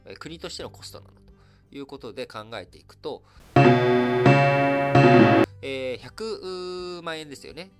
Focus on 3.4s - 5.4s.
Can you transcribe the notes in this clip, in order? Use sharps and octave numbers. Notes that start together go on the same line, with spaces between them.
C#3
B2
C#3
C#3
B2
B2
A2